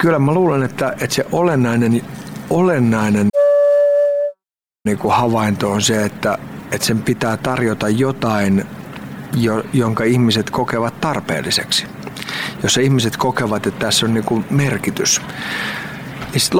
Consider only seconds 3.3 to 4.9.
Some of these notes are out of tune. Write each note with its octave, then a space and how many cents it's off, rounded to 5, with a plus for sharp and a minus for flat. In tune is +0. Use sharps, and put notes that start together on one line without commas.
D5 -30